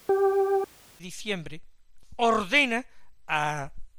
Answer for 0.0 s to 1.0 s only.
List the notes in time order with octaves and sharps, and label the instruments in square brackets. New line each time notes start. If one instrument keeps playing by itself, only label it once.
[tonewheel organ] G4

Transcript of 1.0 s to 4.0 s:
diciembre, ordena a